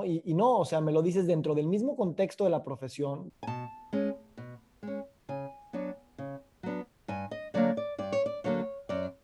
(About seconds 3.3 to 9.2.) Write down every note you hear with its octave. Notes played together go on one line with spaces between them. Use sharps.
G#5
B2 A5
G#3 C#4
B2
G#3 C#4
C#3 G#5
F#3 B3 D4
C#3
F#3 B3 D4
G2 G#5
D#5
D3 F#3 A#3 D5
D5
G2 D5
C#5
D5
D3 F#3 A#3 C#5
F#2 D5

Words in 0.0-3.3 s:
Y, y, no, o sea, me lo dices dentro del mismo contexto de la profesión,